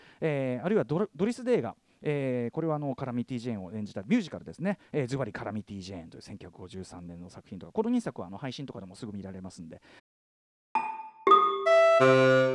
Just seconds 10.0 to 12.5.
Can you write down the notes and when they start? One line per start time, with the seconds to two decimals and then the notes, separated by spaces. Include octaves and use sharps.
10.75 A5
11.27 G4 D#6
11.66 E5
12.00 C3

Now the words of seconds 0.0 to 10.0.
えー、あるいはドリス・デーが えー、これはあのカラミティ・ジェーンを演じたミュージカルですね、えー、ズバリカラミティ・ジェーンという1953年の作品とかこの2作はあの配信とかでもすぐ見られますんで、